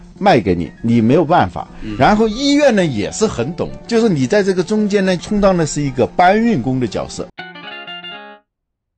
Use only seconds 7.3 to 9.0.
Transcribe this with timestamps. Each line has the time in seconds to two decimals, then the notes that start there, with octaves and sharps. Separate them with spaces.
7.39 F3 F#4 F#5
7.55 D4 D5
7.63 G#3 C#4 F#5
7.71 F4 F5
7.87 F3 F4 F5
8.03 F4 F5
8.11 G#3 C#4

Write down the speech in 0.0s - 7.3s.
卖给你，你没有办法。然后医院呢也是很懂，就是你在这个中间呢，充当的是一个搬运工的角色。